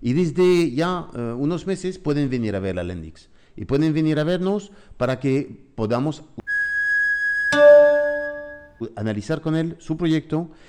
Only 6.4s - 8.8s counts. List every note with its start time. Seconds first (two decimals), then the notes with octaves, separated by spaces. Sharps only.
6.47 G#6
7.52 D4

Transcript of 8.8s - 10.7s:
analizar con él su proyecto